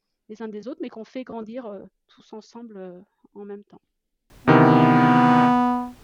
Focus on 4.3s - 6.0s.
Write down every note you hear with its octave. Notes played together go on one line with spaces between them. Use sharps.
C3 D#3 E3 B3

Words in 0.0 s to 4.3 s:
les uns des autres, mais qu'on fait grandir tous ensemble en même temps.